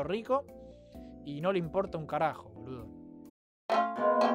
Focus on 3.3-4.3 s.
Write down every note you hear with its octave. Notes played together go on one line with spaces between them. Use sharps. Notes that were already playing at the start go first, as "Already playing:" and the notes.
A3 C#4 F4
B2 G#3 A#3
C#4 G4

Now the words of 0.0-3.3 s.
rico. Y no le importa un carajo, boludo.